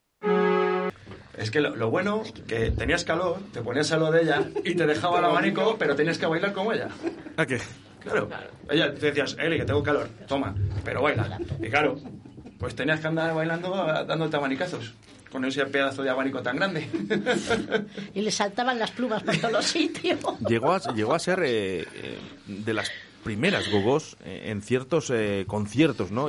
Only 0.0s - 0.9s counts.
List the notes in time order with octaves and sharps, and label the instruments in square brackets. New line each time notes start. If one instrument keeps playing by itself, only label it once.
[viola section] F#3 [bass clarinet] G#4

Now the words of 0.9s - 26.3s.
Es que lo, lo bueno, que tenías calor, te ponías a lo de ella y te dejaba el abanico, pero tenías que bailar como ella. ¿A qué? Claro. Ella, te decías, Eli, que tengo calor, toma, pero baila. Y claro, pues tenías que andar bailando dándote abanicazos, con ese pedazo de abanico tan grande. Y le saltaban las plumas por todos los sitios. Llegó a, llegó a ser eh, eh, de las primeras gogos eh, en ciertos eh, conciertos, ¿no?